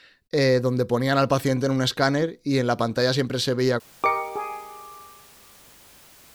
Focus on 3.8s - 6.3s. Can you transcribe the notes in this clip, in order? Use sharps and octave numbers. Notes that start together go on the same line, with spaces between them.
G4 A#4 D#5 D6 C#7
G#4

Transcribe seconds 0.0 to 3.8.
eh, donde ponían al paciente en un escáner y en la pantalla siempre se veía